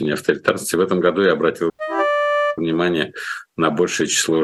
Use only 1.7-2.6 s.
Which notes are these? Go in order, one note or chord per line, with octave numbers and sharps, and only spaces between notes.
D#5
E4 G4
D5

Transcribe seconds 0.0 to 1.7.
не авторитарностью. В этом году я обратил